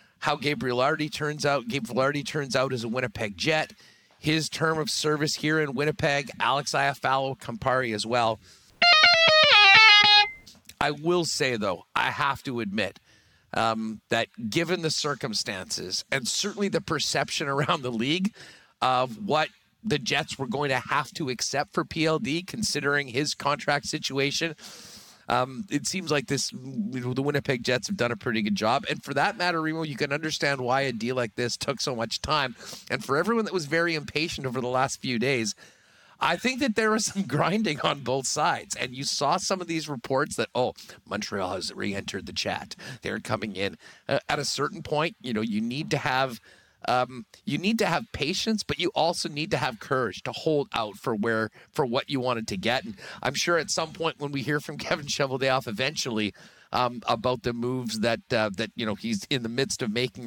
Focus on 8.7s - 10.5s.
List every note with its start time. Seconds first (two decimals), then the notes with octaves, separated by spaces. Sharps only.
8.83 F5
8.93 D#5
9.04 F5
9.14 E5
9.29 D#5
9.44 D5
9.54 G#4
9.64 G4
9.74 A4
9.88 G#4
10.04 G#4